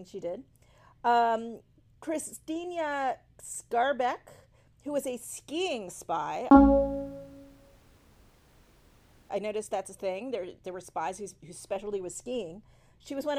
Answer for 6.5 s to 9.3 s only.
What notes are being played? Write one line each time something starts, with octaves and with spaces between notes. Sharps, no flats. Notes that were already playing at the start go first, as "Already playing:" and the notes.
A1 C#4